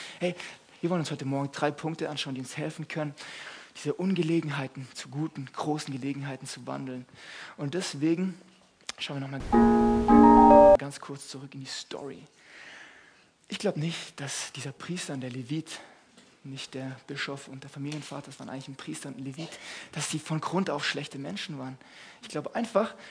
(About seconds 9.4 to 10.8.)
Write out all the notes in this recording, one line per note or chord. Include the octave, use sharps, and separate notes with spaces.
A#3 F4 G#4 G#5
A#3 D4 G#4 G#5
A#5
G5
D5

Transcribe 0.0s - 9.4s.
Hey, wir wollen uns heute Morgen drei Punkte anschauen, die uns helfen können, diese Ungelegenheiten zu guten, großen Gelegenheiten zu wandeln. Und deswegen schauen wir nochmal